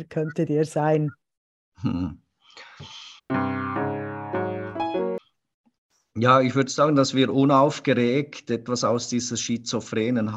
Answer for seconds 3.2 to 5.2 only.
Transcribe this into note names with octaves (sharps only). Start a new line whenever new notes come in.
G2 C3
G#2 C#3
G#2 F#3
E4 G#5
F#3 A#3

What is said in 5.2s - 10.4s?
Ja, ich würde sagen, dass wir unaufgeregt etwas aus dieser schizophrenen